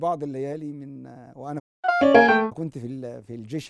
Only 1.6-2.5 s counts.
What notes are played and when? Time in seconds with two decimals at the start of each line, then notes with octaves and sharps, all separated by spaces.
1.84 F#5
1.88 F5
2.01 C#4 D5
2.14 A#3 G#5
2.28 A3 G5